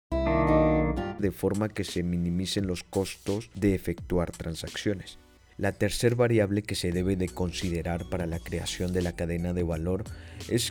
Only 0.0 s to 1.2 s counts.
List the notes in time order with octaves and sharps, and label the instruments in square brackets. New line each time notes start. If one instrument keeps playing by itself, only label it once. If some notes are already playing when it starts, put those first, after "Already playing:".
[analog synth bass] C2 [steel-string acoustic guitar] E4
[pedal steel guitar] D#3 A#3 D4
[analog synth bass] B1 [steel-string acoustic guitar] D#4 F#4
[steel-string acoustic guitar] G2 F4 G4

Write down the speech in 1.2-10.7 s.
de forma que se minimicen los costos de efectuar transacciones. La tercera variable que se debe de considerar para la creación de la cadena de valor es